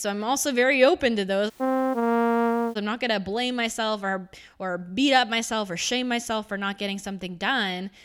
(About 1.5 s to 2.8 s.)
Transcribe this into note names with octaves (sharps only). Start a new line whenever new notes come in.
C4
A#3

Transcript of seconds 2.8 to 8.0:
I'm not going to blame myself or or beat up myself or shame myself for not getting something done.